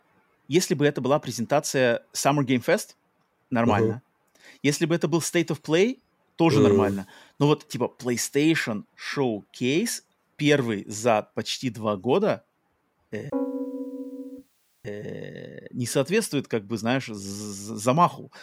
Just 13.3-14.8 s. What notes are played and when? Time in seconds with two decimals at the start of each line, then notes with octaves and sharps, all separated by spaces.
13.32 C4 C#4 B4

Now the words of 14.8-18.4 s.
не соответствует, как бы, знаешь, замаху.